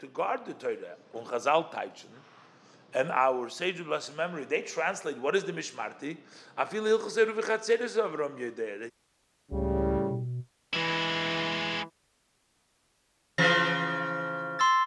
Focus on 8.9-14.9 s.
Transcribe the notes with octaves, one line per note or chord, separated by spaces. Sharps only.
C#2 A2 C#3 G3
B2
E3 G#3 E4
C#3 E3 F3 A#6
C6 E6 A6